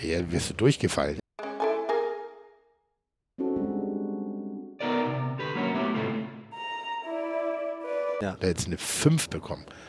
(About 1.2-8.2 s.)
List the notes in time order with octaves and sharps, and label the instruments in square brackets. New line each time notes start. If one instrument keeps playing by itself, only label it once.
[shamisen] G#3 C#4
E4 A4 G#5
G#4 A#4 G#5
[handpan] C4 C#4 D#4 F#4 A4
G3 G#3 D4 G#4 A4
[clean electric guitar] B3 D#4 A#4 B4 D5
C3
D3 G4 B4
F#3 A#3 C#4 F#4
A3 B3 E4 G4 B4
A2 C#3 G#3 A3 C4 F4
[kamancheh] A#5
E4 D5
B4 D5